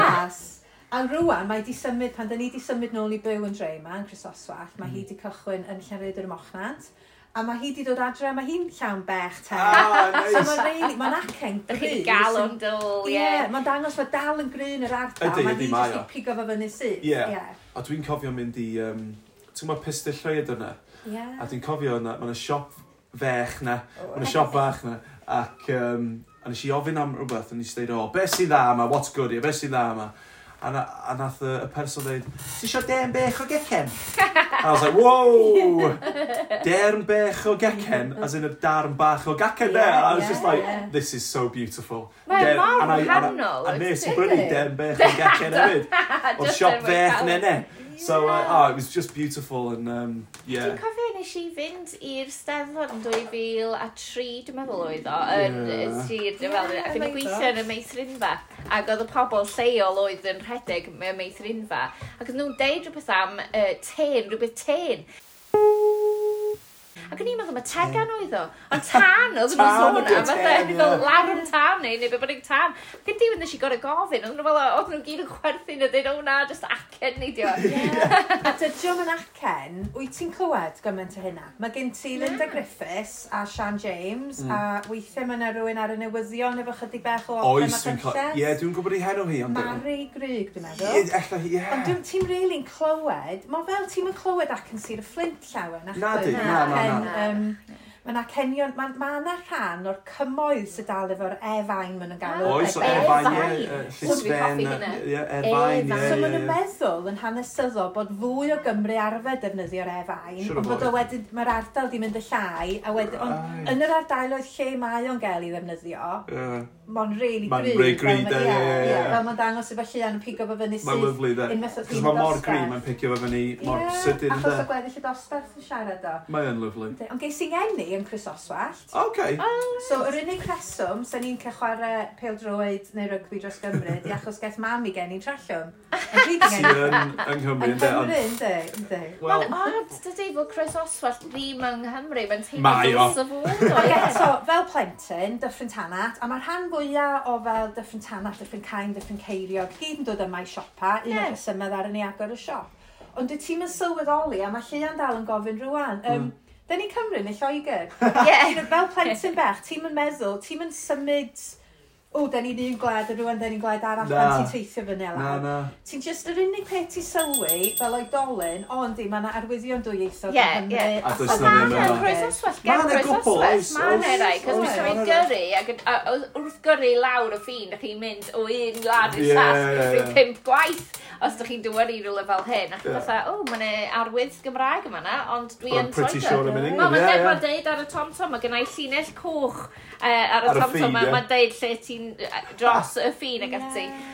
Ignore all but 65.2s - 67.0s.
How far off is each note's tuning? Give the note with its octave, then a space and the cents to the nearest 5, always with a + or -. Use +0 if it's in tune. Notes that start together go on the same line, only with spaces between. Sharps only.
G#4 +25